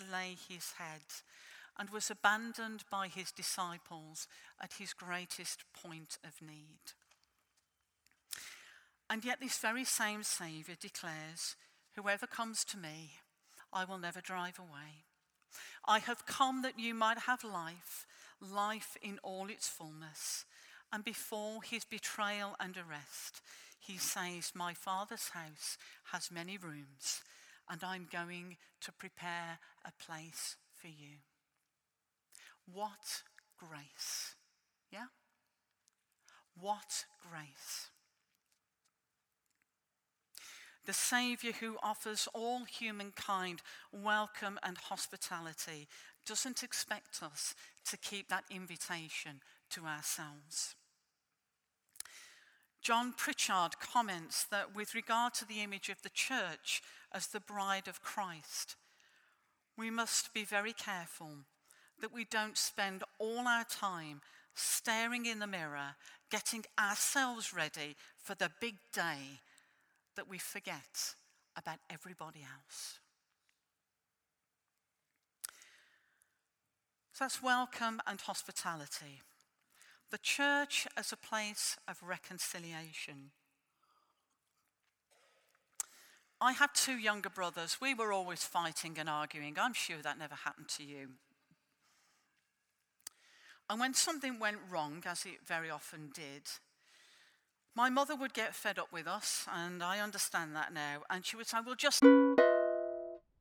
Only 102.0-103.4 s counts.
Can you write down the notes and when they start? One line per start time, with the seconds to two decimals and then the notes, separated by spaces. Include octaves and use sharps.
102.02 C#4 B4
102.38 F4 B4 D#5 E5